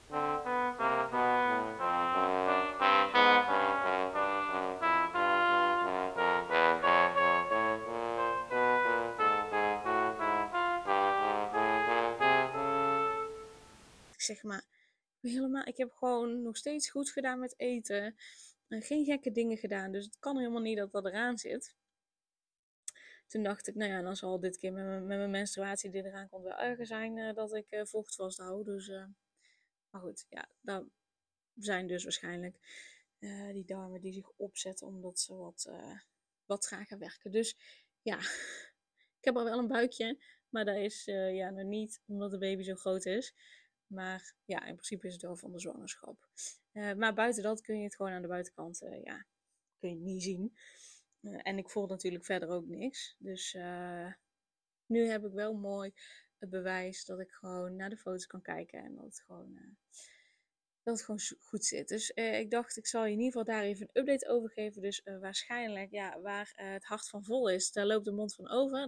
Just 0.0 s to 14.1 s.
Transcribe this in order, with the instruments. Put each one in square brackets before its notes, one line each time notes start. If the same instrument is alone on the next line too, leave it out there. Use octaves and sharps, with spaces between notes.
[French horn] D3 [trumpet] C4
[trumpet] B3
[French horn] C3 [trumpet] A#3
[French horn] B2 [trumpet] B3
[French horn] A2
[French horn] F2 [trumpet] C4
[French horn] F#2
[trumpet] D4
[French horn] G2 [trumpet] C4
[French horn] G#2 [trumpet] B3
[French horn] G2 [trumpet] C#4
[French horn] F#2
[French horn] G2 [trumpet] D4
[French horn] F#2
[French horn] F2 [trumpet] E4
[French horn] G2 [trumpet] F4
[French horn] G2
F#2
[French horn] F2 [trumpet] A#4
[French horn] E2 [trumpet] B4
[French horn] F2 [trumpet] C#5
[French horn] F2 [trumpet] C#5
[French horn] A2 [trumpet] C#5
[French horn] A#2
[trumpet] C5
[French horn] B2 [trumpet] B4
[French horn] A#2
[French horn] G#2 [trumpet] A4
[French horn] G#2 [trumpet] G#4
[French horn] A2 [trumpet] F#4
[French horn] G#2 [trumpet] E4
[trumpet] F4
[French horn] G2 [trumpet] G4
[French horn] G#2
[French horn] A2 [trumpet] G#4
[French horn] A#2
[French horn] C3 [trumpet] G#4
[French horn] C#3 [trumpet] A4